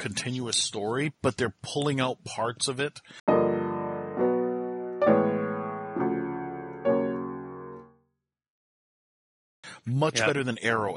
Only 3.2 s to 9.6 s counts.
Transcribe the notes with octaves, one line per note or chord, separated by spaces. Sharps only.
G2 D3 F3 A#3 D#5
B2 F#3 B3
D5
A2 E3 G#3 B3 C#5
D2 C#3 F3
D#2 C#3 F#3 A#3 C#5